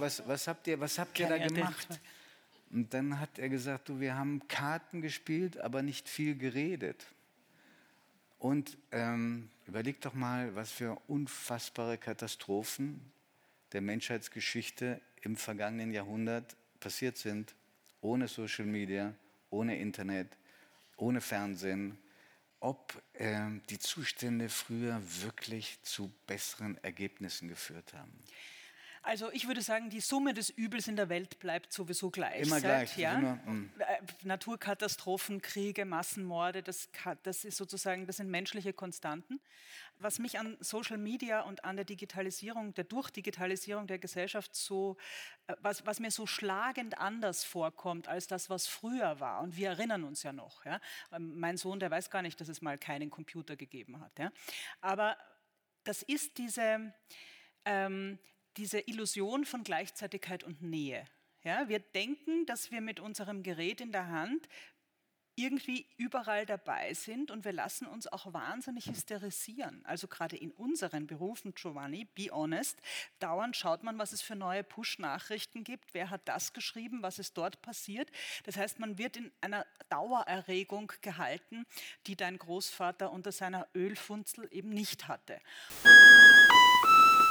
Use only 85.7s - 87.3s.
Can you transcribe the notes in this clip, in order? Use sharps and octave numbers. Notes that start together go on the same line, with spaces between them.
G#6
B5
E6